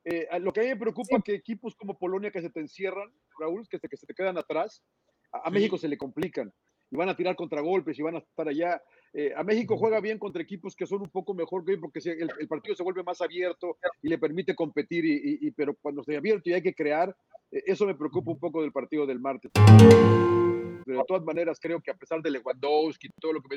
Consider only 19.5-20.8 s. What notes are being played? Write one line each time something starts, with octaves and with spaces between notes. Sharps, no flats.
G#2
A2
F#2
F3